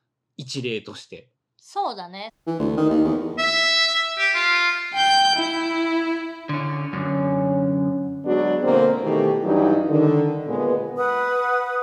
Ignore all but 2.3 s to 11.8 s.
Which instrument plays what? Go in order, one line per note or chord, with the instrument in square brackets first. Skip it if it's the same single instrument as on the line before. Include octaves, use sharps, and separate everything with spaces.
[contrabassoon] E3
D2
D#3
D#2
E2
[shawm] E5
G4
F4
[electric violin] G5 G6
E4
[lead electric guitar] D3 C#4
[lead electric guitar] F#2 D3 [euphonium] C#4
[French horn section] F#3 G#3 B3 D4 F#4
B2 D3 A#3 C4
B2 D#3 E3 A3 G4
G2 E3 F#3 G3 D4 D#4
D3 D#3
D#2 A#2 G#3 B3
[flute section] B4 F#5 D#6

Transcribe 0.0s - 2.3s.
一例として。そうだね。